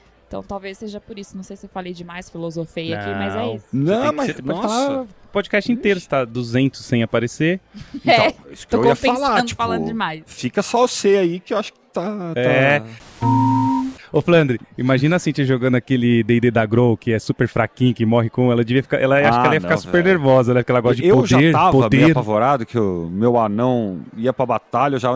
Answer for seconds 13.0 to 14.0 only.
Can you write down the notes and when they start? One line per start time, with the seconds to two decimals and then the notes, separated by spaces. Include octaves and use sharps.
13.22 A#2 C4 A#5 B5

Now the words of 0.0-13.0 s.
Então talvez seja por isso. Não sei se eu falei demais, filosofei não. aqui, mas é isso. Não, mas você nossa. podcast inteiro, está 200 sem aparecer. É, então, isso que eu ia falar, tipo, falando demais. Fica só o C aí que eu acho que tá... É, tá...